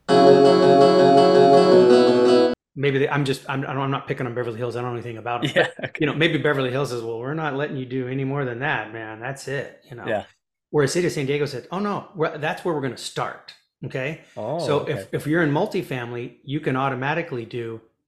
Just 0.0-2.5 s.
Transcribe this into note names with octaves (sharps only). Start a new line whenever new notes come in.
C#3 F#3 E4
C#3
F#3 E4
C#3
F#3 E4
C#3
F#3 E4
C#3
F#3 E4
B2
B3 E4
B2
B3 E4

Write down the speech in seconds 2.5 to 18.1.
maybe they, I'm just I'm I'm not picking on Beverly Hills. I don't know anything about it. Yeah. But, you know, maybe Beverly Hills says, well, we're not letting you do any more than that, man. That's it. You know. Yeah. Whereas City of San Diego said, oh no, that's where we're gonna start. Okay. Oh. so okay. if if you're in multifamily, you can automatically do